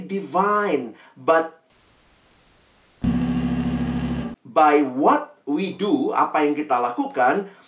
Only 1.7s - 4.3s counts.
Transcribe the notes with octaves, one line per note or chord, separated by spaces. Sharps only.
C#2 F3 A#3 B3